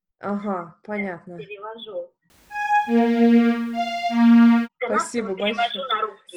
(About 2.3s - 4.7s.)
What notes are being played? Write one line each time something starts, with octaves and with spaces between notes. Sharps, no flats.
G#5
A#3
F5
A#3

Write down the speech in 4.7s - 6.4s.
Спасибо большое.